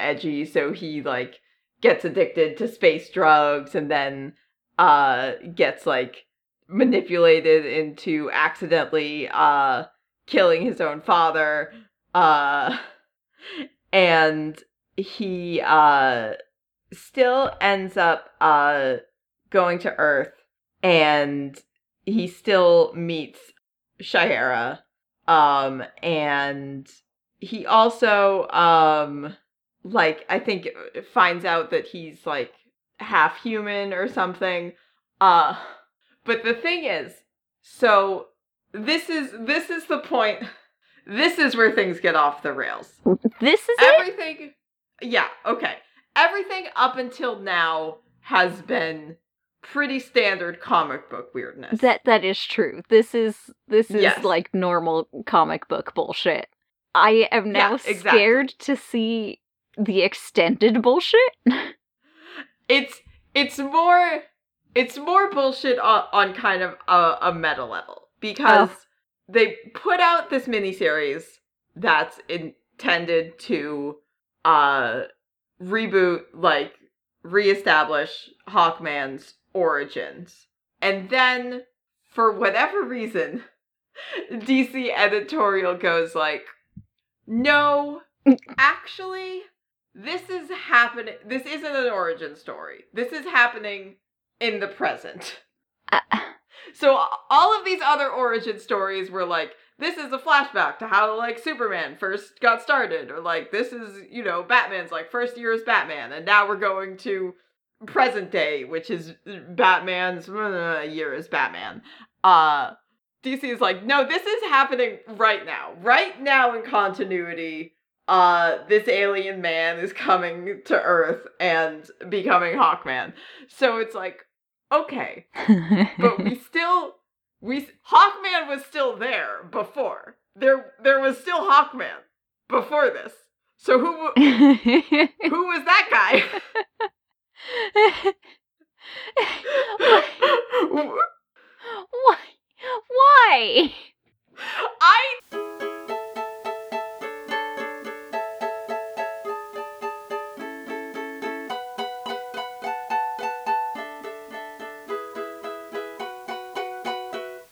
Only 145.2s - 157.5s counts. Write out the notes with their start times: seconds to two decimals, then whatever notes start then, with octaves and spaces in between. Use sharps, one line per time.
145.32 E4 G#4 C#5
145.60 E4 G#4 C#5
145.88 A4 E5 A5
146.16 A4 E5 A5
146.45 A4 E5 A5
146.72 A4 E5 A5
147.01 D4 A4 C#5
147.28 D4 A4 C#5
147.57 D4 A4 C#5
147.84 D4 A4 C#5
148.13 A4 C#5 E5 A5
148.41 A4 C#5 E5 A5
148.68 A4 C#5 E5 A5
148.97 A4 C#5 E5 A5
149.25 G#4 D5 A5
149.53 G#4 D5 A5
149.81 G#4 D5 A5
150.10 G#4 D5 A5
150.37 C#4 E4 A4
150.66 C#4 E4 A4
150.94 C#4 E4 A4
151.22 C#4 E4 A4
151.50 B4 F#5 B5
151.78 B4 F#5 B5
152.06 B4 F#5 B5
152.34 B4 F#5 B5
152.62 B4 F#5 A5
152.90 B4 F#5 A5
153.19 B4 F#5 A5
153.46 B4 F#5 A5
153.75 D4 A4 E5
154.03 D4 A4 E5
154.30 D4 A4 E5
154.59 D4 A4 E5
154.88 E4 G#4 B4 E5
155.15 E4 G#4 B4 E5
155.43 E4 G#4 B4 E5
155.72 E4 G#4 B4 E5
155.99 F#4 B4 F#5 B5
156.28 F#4 B4 F#5 B5
156.55 F#4 B4 F#5 B5
156.85 F#4 B4 F#5 B5
157.13 F#4 B4 E5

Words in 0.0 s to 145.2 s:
edgy, so he like gets addicted to space drugs and then uh gets like manipulated into accidentally uh killing his own father uh and he uh still ends up uh going to earth and he still meets Shayera um and he also um like I think finds out that he's like half human or something. Uh but the thing is so this is this is the point. This is where things get off the rails. This is it? everything yeah okay. Everything up until now has been pretty standard comic book weirdness That that is true. This is this is Yes. like normal comic book bullshit. I am now Yeah, exactly. scared to see the extended bullshit. it's it's more it's more bullshit on, on kind of a, a meta level because Oh. they put out this miniseries that's intended to uh reboot like reestablish Hawkman's origins. And then for whatever reason DC editorial goes like no actually this is happening this isn't an origin story. This is happening in the present. Uh, so all of these other origin stories were like this is a flashback to how like superman first got started or like this is you know batman's like first year as batman and now we're going to present day which is batman's uh, year as batman. Uh dc is like no this is happening right now. Right now in continuity uh this alien man is coming to earth and becoming hawkman. So it's like okay. But we still we hawkman was still there before. There there was still hawkman before this. So who who was that guy Why? Why? i